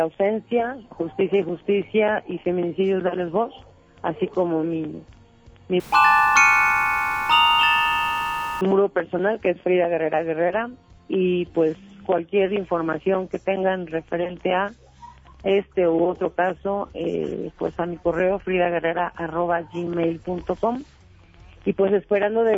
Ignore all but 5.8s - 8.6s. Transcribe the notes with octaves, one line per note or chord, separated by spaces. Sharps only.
G#5 A5 C6 D6 F#6 E7
A6
C#6 F6 F#6 C#7 D#7
A#5 D#6 F7 F#7
A6 E7 G7